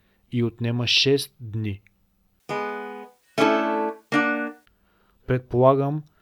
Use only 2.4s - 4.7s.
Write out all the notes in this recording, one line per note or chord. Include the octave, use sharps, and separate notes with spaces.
G#3 B3
A3 C#4 D4 E4 A4
A#3 D4 F#5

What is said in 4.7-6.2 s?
Предполагам,